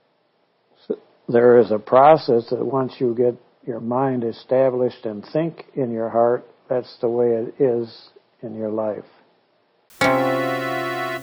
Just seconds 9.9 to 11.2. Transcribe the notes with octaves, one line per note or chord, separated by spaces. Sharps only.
C3 C4 C#4 F4 F#4 E5